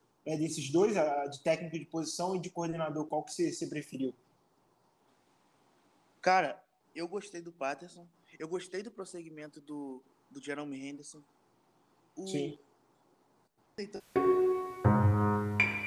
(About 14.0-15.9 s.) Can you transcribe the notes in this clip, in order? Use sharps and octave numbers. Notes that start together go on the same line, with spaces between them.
F#4
G#2
D7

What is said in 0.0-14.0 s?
é desses dois, a, de técnico de posição e de coordenador, qual que você, você preferiu? Cara, eu gostei do Patterson, eu gostei do prosseguimento do, do Jerome Henderson. O, Sim